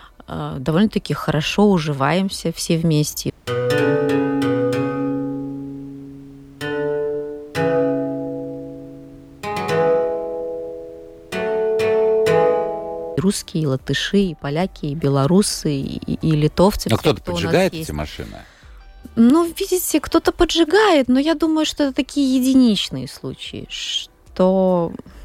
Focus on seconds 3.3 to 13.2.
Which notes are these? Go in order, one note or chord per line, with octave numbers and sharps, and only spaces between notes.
B2
D3
C#3
C#3
B2
C#3
D3
C#3 E3
G#3
F#3
E3 G#3
F#3 A3
F#3 A3
E3 G#3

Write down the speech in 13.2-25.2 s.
И русские, и латыши, и поляки, и белорусы, и, и литовцы. Но все, кто-то поджигает эти машины? Ну, видите, кто-то поджигает, но я думаю, что это такие единичные случаи, что,